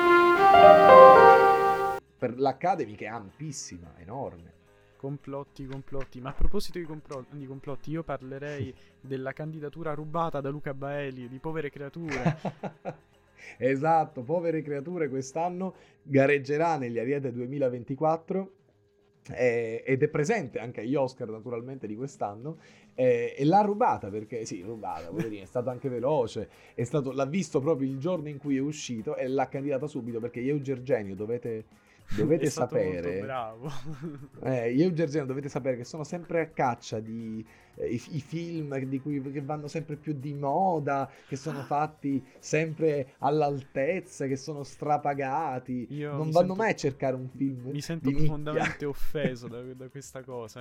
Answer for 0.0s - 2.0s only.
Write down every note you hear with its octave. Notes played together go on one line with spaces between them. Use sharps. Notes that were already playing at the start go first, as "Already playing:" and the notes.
Already playing: F4
G4
F5
D#5
C5
A#4